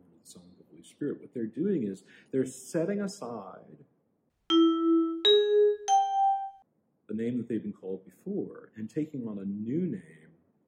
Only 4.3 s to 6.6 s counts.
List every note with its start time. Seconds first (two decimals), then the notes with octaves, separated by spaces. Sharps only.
4.50 E4
5.25 G#4
5.88 G5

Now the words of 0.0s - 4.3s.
and of the Son, and the Holy Spirit. What they're doing is they're setting aside